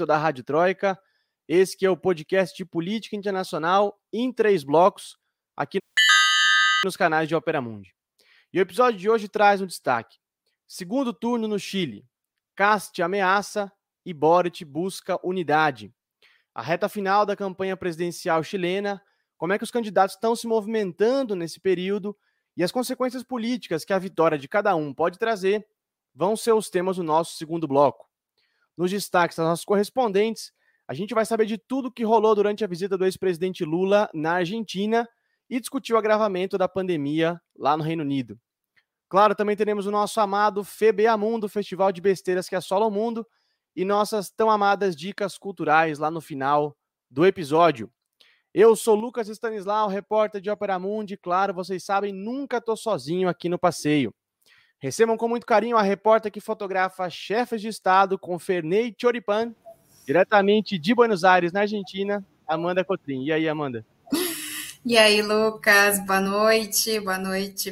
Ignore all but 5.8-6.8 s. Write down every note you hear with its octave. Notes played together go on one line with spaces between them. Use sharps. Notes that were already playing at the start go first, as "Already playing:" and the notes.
A6 B6 F#7 G7
D#6 G6 G#6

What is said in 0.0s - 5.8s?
da Rádio Troika. Esse que é o podcast de política internacional em três blocos, aqui